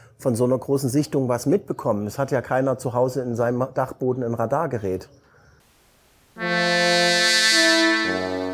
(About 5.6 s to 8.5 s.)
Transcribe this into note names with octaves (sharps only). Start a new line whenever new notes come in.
F3 A3
E4
F#2